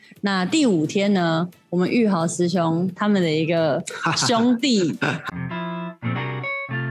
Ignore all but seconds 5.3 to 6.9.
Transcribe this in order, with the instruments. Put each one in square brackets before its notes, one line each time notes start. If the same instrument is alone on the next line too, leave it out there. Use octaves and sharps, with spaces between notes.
[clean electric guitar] F2 C3
F3 E4
A#2 F3 A3 C4
C3 G3 D4 F#4 G#4 A#4
C#5
C3 A3 F4